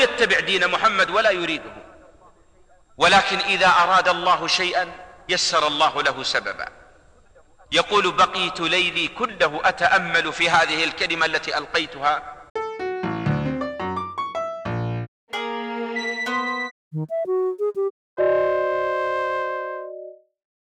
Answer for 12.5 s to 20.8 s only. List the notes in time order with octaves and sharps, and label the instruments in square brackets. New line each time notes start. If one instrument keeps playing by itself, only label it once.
[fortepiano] A4
F#4
A1
D2
C4
D5
F#2
D6
C#6
E5
A#1
[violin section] A#3 [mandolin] G#4 A#4 D5
[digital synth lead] B6
[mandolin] B3 C5
[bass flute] D#3
E5
F#4
G#4
G4
[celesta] F#4 D5 D#5 [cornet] C5